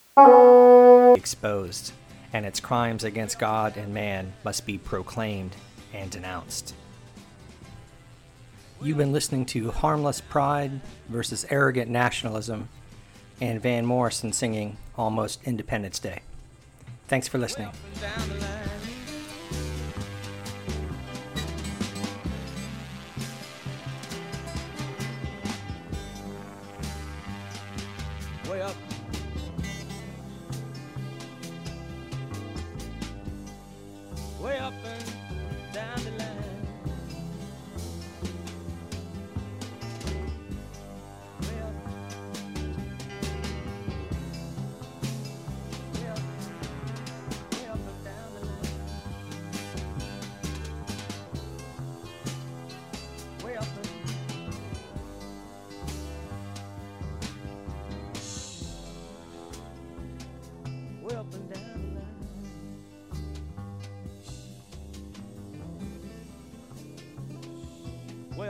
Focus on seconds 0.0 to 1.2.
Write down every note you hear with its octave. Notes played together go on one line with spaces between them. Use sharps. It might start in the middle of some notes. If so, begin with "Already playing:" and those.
C#4
B3